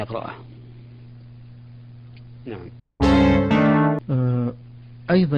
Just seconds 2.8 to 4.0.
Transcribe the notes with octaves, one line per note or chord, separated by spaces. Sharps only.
C#2 G2 C#4 A4 C5
D#3 A3 D4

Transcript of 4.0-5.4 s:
آه أيضا